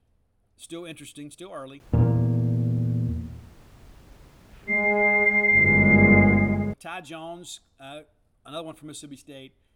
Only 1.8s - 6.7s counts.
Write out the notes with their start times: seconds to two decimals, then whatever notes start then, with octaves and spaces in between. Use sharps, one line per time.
1.93 E2 A#2
4.68 G#3 C7
5.51 G1 F#2 G#3